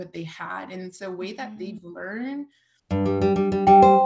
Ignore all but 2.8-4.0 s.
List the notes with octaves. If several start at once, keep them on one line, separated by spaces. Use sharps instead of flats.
G2
G3
G3
G3
G3
G3 G5
C5